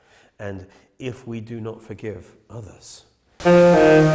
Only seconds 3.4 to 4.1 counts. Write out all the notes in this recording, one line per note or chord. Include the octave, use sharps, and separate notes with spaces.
F3
D#3